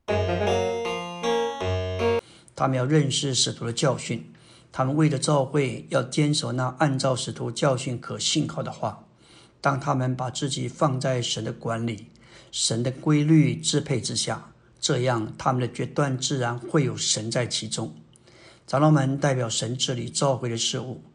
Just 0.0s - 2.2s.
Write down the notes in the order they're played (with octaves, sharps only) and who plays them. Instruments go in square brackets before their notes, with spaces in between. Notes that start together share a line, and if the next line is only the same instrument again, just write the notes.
[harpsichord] F#2 [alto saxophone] G#3
[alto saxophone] F3
G#3
[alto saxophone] F#3 [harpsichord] A#3
[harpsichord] F3
[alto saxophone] A#3 [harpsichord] C#4
[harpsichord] F#2
[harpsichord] F#3 [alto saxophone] A#3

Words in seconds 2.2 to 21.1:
他们要认识使徒的教训，他们为了教会要坚守那按照使徒教训可信靠的话。当他们把自己放在神的管理、神的规律支配之下，这样他们的决断自然会有神在其中。长老们代表神治理教会的事物。